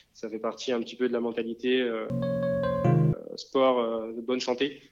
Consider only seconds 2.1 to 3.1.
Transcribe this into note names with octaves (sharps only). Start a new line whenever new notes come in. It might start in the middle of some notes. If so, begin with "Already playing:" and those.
Already playing: C3 F3 A#3 C#4 C5 C#5
C#5
C#5
C5
C3 D#3 G#3 F4